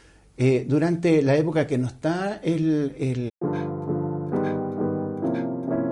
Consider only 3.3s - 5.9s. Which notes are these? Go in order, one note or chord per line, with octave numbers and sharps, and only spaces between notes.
G2 D3 F3
G2 D3 F3
G#2 D#3 G3 B3
G#2 D#3 G3 B3
C3 F3 A#3 C#4 E4
C3 F3 A#3 C#4 E4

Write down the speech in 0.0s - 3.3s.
Eh, durante la época que no está el,